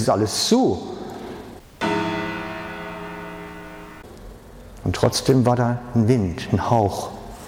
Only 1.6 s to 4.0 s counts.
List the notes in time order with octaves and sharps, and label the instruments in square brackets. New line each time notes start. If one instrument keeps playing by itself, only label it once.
[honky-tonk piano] A#1 E2 G#2 E4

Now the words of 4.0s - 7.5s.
Und trotzdem war da ein Wind, ein Hauch